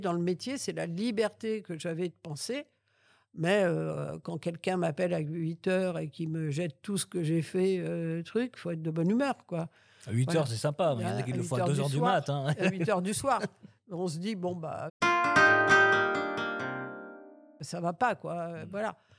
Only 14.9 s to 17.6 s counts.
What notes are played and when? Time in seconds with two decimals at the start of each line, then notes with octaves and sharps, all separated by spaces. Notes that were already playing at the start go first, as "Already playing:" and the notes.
15.02 A#3 F4
15.24 D4
15.36 D#4 G4
15.47 A2
15.68 G3 D#4 G4
15.92 A#3
16.15 D4
16.37 A#3
16.59 C3